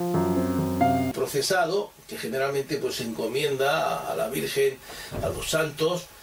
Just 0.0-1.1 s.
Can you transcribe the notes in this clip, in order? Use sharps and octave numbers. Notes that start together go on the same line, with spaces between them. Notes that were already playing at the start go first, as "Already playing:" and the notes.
Already playing: F3
F#2
C4
F#2
C3 F5